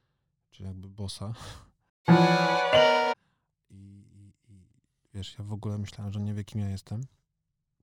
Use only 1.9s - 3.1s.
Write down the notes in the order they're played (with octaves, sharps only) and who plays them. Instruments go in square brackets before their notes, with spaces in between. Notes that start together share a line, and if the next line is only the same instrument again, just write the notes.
[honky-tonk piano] E3 F3 [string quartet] B4 C#5 D5 [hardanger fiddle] F#5 G#5
[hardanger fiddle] B3 A#4 [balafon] D#5 [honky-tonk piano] F7 F#7